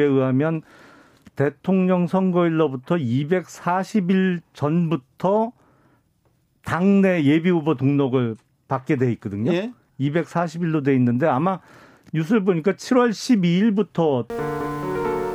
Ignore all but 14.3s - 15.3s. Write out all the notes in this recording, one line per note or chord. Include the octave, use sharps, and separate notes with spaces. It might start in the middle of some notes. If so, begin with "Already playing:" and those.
Already playing: A#3
D3
D3
F#3
A#4
A#3 A4